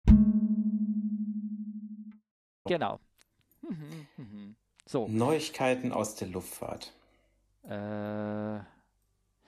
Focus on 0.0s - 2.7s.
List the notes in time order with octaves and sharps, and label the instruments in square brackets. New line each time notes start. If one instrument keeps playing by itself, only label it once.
[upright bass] G#3 A3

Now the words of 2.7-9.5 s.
Genau. Mhm, mhm. So. Neuigkeiten aus der Luftfahrt. Äh,